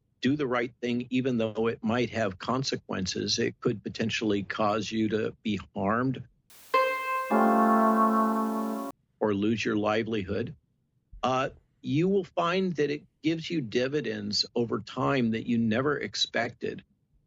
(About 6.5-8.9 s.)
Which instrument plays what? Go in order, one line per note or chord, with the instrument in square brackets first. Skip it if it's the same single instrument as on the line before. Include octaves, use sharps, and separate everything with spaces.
[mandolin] C5
[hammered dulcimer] G3 C#4 F4 [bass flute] A3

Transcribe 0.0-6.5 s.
do the right thing, even though it might have consequences, it could potentially cause you to be harmed